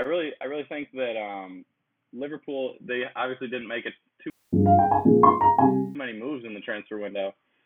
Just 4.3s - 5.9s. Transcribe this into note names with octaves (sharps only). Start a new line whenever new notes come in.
G2 F3 G#3
F5
G5
G#5
A#2 F3 G#3
C6
A#5
C3 G3 G#5